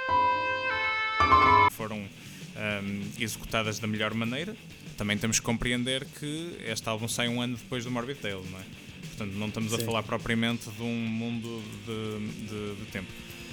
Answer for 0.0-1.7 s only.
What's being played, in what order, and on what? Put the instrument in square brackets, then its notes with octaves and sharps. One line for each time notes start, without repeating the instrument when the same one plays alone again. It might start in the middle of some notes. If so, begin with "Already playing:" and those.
Already playing: [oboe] C5
[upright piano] B5
[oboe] A4
[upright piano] D6
C6
C6
B5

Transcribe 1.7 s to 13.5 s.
foram executadas da melhor maneira também temos que compreender que este álbum sai um ano depois do Morbid Tale não é? portanto não estamos Sim. a falar propriamente de um mundo de, de, de tempo